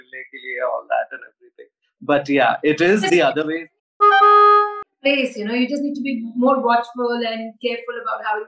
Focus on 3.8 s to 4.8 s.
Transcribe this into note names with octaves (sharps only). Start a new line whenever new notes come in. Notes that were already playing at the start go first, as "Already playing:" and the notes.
G#4
G5
G#4